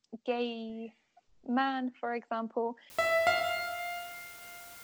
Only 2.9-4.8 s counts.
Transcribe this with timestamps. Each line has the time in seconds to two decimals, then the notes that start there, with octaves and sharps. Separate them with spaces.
2.98 E5
3.27 F5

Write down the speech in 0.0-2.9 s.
gay man, for example,